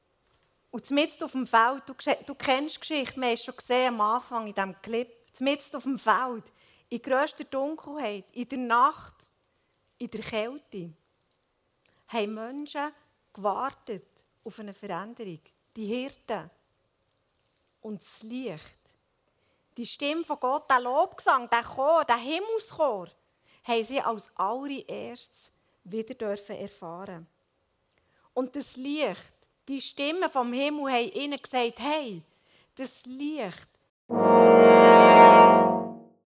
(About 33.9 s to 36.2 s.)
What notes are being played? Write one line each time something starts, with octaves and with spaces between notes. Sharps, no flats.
G#2 E3 F#3 A#3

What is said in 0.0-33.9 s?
Und mitten auf dem Feld, du, du kennst die Geschichte, wir haben es schon gesehen am Anfang in diesem Clip, mitten auf dem Feld, in grösster Dunkelheit, in der Nacht, in der Kälte, haben Menschen gewartet auf eine Veränderung. Die Hirten und das Licht. Die Stimme von Gott, der Lobgesang, der Chor, der Himmelschor, haben sie als allererstes wieder erfahren Und das Licht, die Stimmen vom Himmel haben ihnen gesagt, hey, das Licht